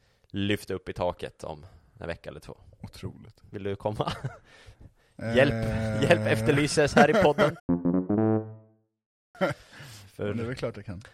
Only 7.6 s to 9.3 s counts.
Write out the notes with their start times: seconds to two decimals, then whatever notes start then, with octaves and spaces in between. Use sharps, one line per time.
7.69 F2
7.85 F2
7.93 F#2
8.09 G#2
8.17 A2